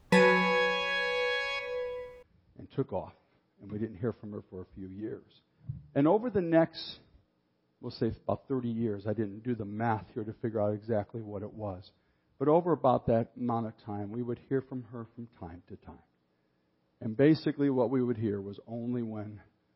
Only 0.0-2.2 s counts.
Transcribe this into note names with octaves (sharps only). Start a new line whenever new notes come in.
F#3 B4 C#5 G#5 A5 D#7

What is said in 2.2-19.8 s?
and took off. And we didn't hear from her for a few years. And over the next, we'll say about 30 years, I didn't do the math here to figure out exactly what it was. But over about that amount of time, we would hear from her from time to time. And basically, what we would hear was only when